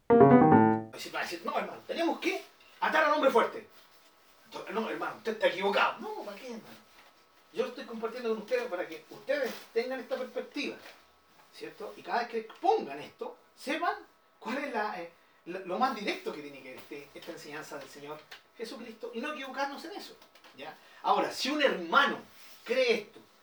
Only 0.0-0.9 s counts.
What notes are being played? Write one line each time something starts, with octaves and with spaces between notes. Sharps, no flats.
A#3
C#3
B3
D#3
A2